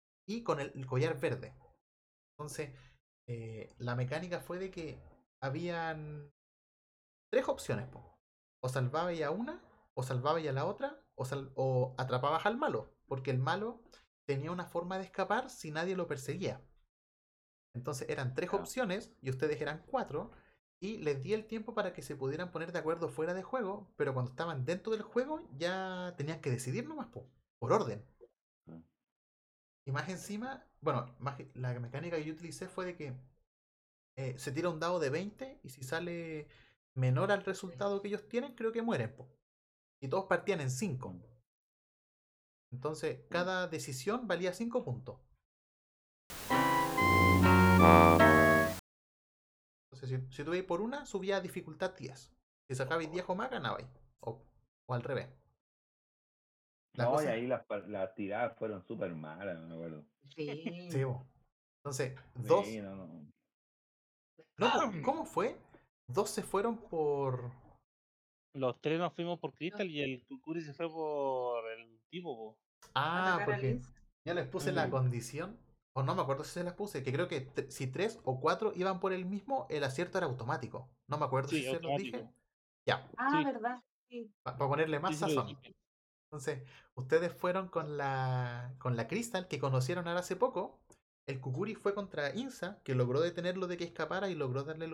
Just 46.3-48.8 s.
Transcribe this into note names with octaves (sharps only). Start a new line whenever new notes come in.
C#3 E3 C4 B5
A#1 F#2 C6
F3 F#3 A#4
E2 D6
D#2 A3 D#4 C#5 E5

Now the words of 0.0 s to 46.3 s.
y con el, el collar verde. Entonces, eh, la mecánica fue de que habían tres opciones. po. O salvabas a una, o salvabas a la otra, o, sal- o atrapabas al malo, porque el malo tenía una forma de escapar si nadie lo perseguía. Entonces eran tres opciones y ustedes eran cuatro. Y les di el tiempo para que se pudieran poner de acuerdo fuera de juego, pero cuando estaban dentro del juego ya tenían que decidir nomás, po, por orden. Mm. Y más encima, bueno, más la mecánica que yo utilicé fue de que eh, se tira un dado de 20 y si sale menor al resultado que ellos tienen, creo que mueren. po. Y todos partían en 5. Mm. Entonces, cada decisión valía 5 puntos.